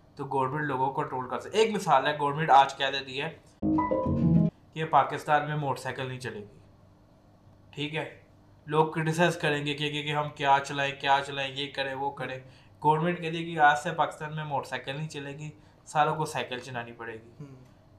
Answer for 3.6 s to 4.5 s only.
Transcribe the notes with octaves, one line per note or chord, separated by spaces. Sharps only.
G#1
B5
C5
F#1
E3
G#3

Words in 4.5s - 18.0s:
کہ پاکستان میں موٹر سائیکل نہیں چلے گی۔ ٹھیک ہے؟ لوگ کرٹیسائز کریں گے کہ کہ ہم کیا چلائیں کیا چلائیں یہ کریں وہ کریں۔ گورنمنٹ کہہ دی کہ آج سے پاکستان میں موٹر سائیکل نہیں چلے گی ساروں کو سائیکل چلانی پڑے گی۔